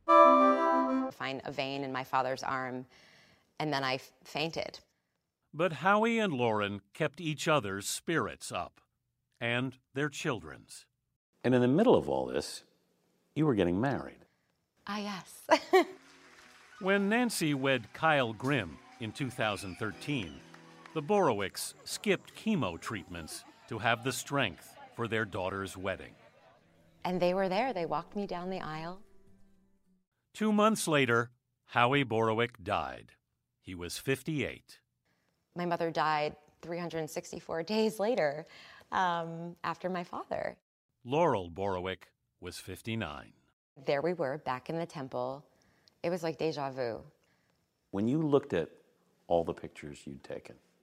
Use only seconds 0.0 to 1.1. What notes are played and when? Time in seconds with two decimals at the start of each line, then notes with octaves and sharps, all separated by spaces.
0.08 E4 D5
0.24 C4
0.40 G4
0.56 E4
0.72 C4
0.88 C4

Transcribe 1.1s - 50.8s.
find a vein in my father's arm, and then I f- fainted. But Howie and Laurel kept each other's spirits up and their children's. And in the middle of all this, you were getting married. Ah, yes. when Nancy wed Kyle Grimm in 2013, the Borowicks skipped chemo treatments to have the strength for their daughter's wedding. And they were there. They walked me down the aisle. Two months later, Howie Borowick died. He was 58. My mother died 364 days later um, after my father. Laurel Borowick was 59. There we were back in the temple. It was like deja vu. When you looked at all the pictures you'd taken,